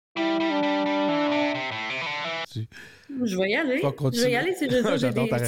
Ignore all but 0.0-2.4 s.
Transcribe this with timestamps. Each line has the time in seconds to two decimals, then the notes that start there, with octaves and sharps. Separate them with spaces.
0.16 G3 E4
0.40 G3
0.51 D4
0.63 G3
0.86 G3
1.09 E3
1.27 A2
1.32 C3
1.55 C3
1.71 A2
1.90 C3
2.01 E3
2.06 D3
2.25 E3